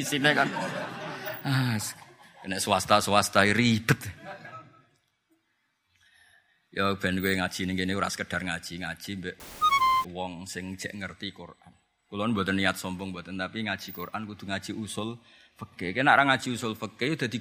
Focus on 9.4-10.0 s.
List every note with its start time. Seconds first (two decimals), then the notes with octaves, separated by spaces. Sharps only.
9.62 D#6
9.71 C#6
9.80 C6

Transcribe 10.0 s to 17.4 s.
wong sing jek ngerti Quran. Kulo mboten niat sombong mboten tapi ngaji Quran kudu ngaji usul fikih. Kena ora ngaji usul fikih dadi